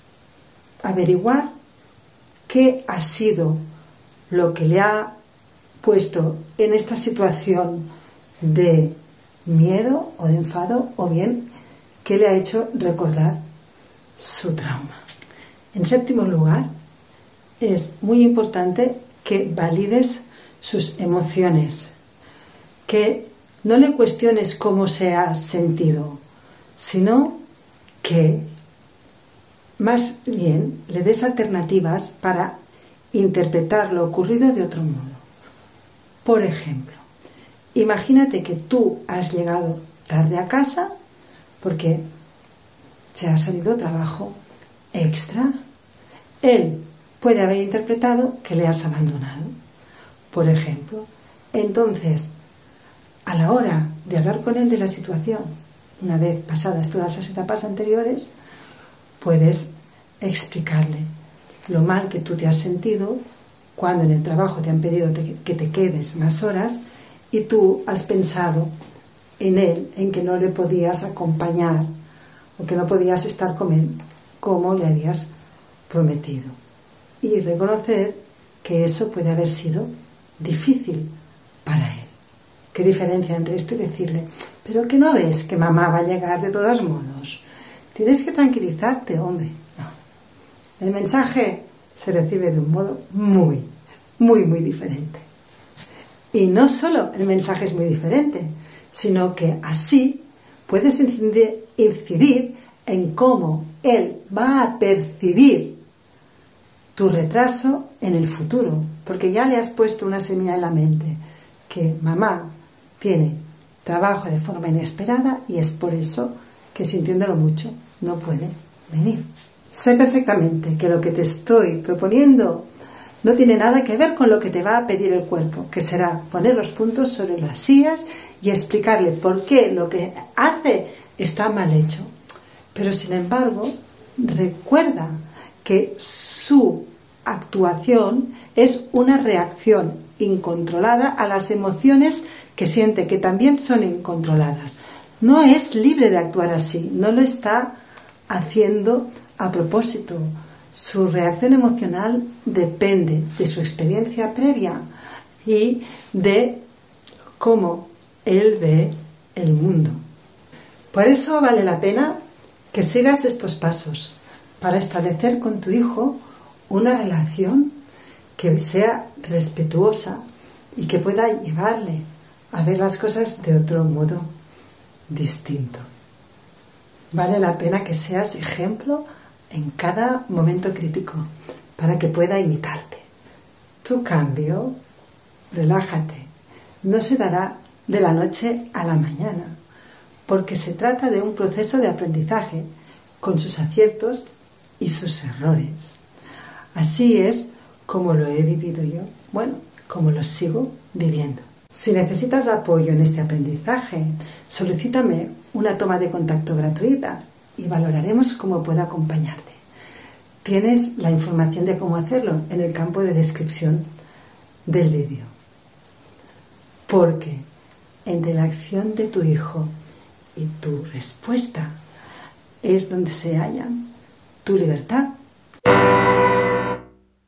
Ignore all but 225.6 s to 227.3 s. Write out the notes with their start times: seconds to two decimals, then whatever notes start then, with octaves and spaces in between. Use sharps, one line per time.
225.65 B1 G2 G3 B4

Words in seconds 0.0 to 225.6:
averiguar qué ha sido lo que le ha puesto en esta situación de miedo o de enfado o bien qué le ha hecho recordar su trauma. En séptimo lugar, es muy importante que valides sus emociones que no le cuestiones cómo se ha sentido, sino que más bien le des alternativas para interpretar lo ocurrido de otro modo. Por ejemplo, imagínate que tú has llegado tarde a casa porque se ha salido trabajo extra. Él puede haber interpretado que le has abandonado, por ejemplo. Entonces, a la hora de hablar con él de la situación, una vez pasadas todas esas etapas anteriores, puedes explicarle lo mal que tú te has sentido cuando en el trabajo te han pedido que te quedes más horas y tú has pensado en él, en que no le podías acompañar o que no podías estar con él como le habías prometido. Y reconocer que eso puede haber sido difícil para él. ¿Qué diferencia entre esto y decirle, pero que no ves que mamá va a llegar de todos modos? Tienes que tranquilizarte, hombre. El mensaje se recibe de un modo muy, muy, muy diferente. Y no solo el mensaje es muy diferente, sino que así puedes incidir en cómo él va a percibir tu retraso en el futuro, porque ya le has puesto una semilla en la mente, que mamá tiene trabajo de forma inesperada y es por eso que sintiéndolo mucho no puede venir. Sé perfectamente que lo que te estoy proponiendo no tiene nada que ver con lo que te va a pedir el cuerpo, que será poner los puntos sobre las sillas y explicarle por qué lo que hace está mal hecho. Pero sin embargo, recuerda que su actuación es una reacción incontrolada a las emociones que siente que también son incontroladas. No es libre de actuar así, no lo está haciendo a propósito. Su reacción emocional depende de su experiencia previa y de cómo él ve el mundo. Por eso vale la pena que sigas estos pasos para establecer con tu hijo una relación que sea respetuosa y que pueda llevarle a ver las cosas de otro modo distinto. Vale la pena que seas ejemplo en cada momento crítico para que pueda imitarte. Tu cambio, relájate, no se dará de la noche a la mañana, porque se trata de un proceso de aprendizaje con sus aciertos y sus errores. Así es como lo he vivido yo, bueno, como lo sigo viviendo. Si necesitas apoyo en este aprendizaje, solicítame una toma de contacto gratuita y valoraremos cómo puedo acompañarte. Tienes la información de cómo hacerlo en el campo de descripción del vídeo. Porque entre la acción de tu hijo y tu respuesta es donde se hallan tu libertad